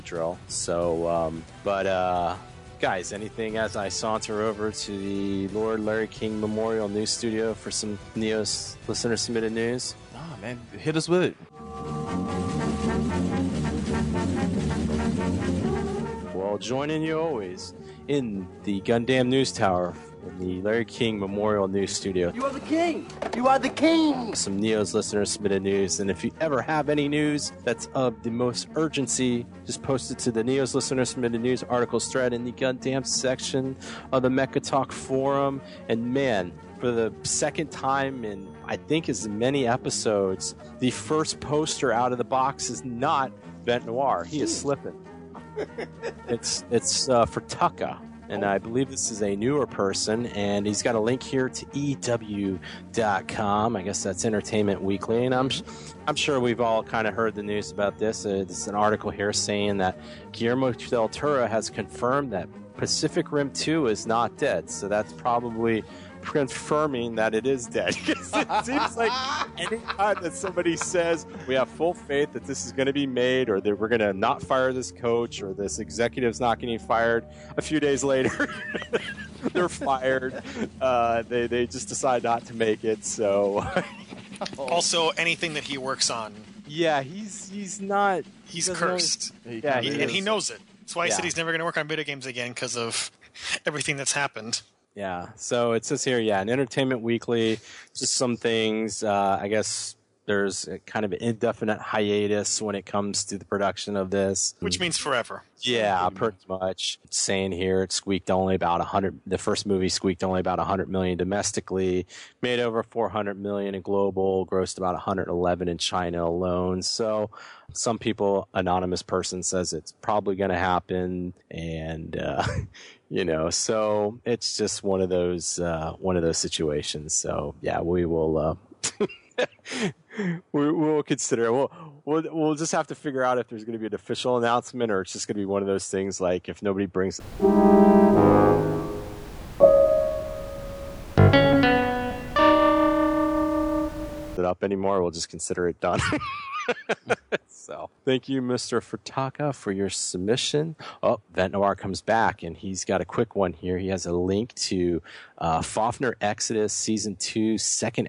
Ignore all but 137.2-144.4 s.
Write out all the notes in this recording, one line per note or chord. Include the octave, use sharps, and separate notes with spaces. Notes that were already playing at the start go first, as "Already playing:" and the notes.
G3 G#3 D#4 E4 G4
G#1 E2 G#2
C#5 D#5
G1
C#4
B3
D#4 D5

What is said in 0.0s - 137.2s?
drill. So, um, but uh, guys, anything as I saunter over to the Lord Larry King Memorial News Studio for some Neos listener submitted news? Nah, man, hit us with it. Well, joining you always in the Gundam News Tower in the Larry King Memorial News Studio. You are the king! You are the king! Some Neo's listeners submitted news, and if you ever have any news that's of the most urgency, just post it to the Neo's listeners submitted news articles thread in the Gundam section of the Mecha Talk forum. And man, for the second time in I think as many episodes, the first poster out of the box is not Vent Noir. He is slipping. it's it's uh, for Tucka. And I believe this is a newer person, and he's got a link here to EW.com. I guess that's Entertainment Weekly, and I'm I'm sure we've all kind of heard the news about this. Uh, this an article here saying that Guillermo del Toro has confirmed that Pacific Rim 2 is not dead. So that's probably confirming that it is dead. it seems like anytime that somebody says we have full faith that this is going to be made, or that we're going to not fire this coach, or this executive's not getting fired, a few days later they're fired. Uh, they they just decide not to make it. So Also, anything that he works on, yeah, he's he's not. he's doesn't know- cursed. Yeah, he and he knows it. That's why he Yeah. said he's never going to work on video games again because of everything that's happened. Yeah. So it says here, yeah, in Entertainment Weekly, just some things. Uh, I guess there's a kind of an indefinite hiatus when it comes to the production of this. Which means forever. Yeah, pretty much. It's saying here it squeaked only about 100 the first movie squeaked only about 100 million domestically, made over 400 million in global, grossed about 111 in China alone. So some people anonymous person says it's probably going to happen and uh you know, so it's just one of those uh one of those situations. So yeah, we will uh we, we'll consider it. We'll, we'll we'll just have to figure out if there's going to be an official announcement or it's just going to be one of those things like if nobody brings